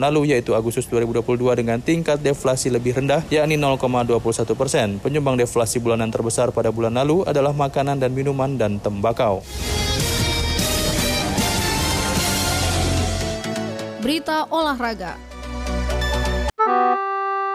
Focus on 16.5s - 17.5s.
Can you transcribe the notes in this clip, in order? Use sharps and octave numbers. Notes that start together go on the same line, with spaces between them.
A4
B3 F#4 G4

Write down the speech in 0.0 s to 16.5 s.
lalu yaitu Agustus 2023 2022 dengan tingkat deflasi lebih rendah yakni 0,21 persen. Penyumbang deflasi bulanan terbesar pada bulan lalu adalah makanan dan minuman dan tembakau. Berita olahraga.